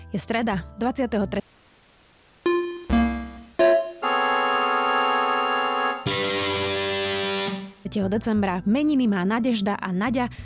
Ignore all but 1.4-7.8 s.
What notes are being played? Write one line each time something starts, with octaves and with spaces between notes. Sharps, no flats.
F4
C2 A#3
F4 C#5 E5
B3 C4 G#4 A4 C#5 F6
G3 B4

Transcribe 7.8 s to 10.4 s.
decembra, meniny má Nadežda a Nadia.